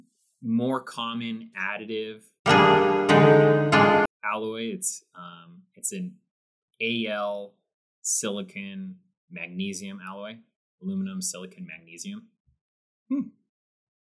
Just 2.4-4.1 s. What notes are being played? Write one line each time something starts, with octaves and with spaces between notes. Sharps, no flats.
G3 A#3 D4 G#4
D3 G#3 D#4
G#3 D4 F4 G#4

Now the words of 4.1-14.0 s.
alloy. It's um, it's an Al silicon magnesium alloy, aluminum silicon magnesium. Hmm.